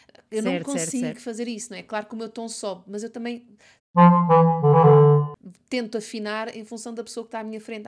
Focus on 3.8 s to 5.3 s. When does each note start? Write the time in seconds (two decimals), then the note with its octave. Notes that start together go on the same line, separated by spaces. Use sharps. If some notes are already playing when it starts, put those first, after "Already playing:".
3.97 F3
4.29 E3
4.62 D3
4.73 E3
4.84 D3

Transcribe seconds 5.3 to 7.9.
tento afinar em função da pessoa que está à minha frente.